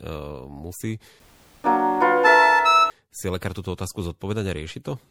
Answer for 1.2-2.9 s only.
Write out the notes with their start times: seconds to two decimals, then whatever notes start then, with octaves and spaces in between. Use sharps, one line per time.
1.64 F#3 A#3 D4
2.00 F4 B4 F#5
2.24 A4 A#4 E5 A5
2.65 E6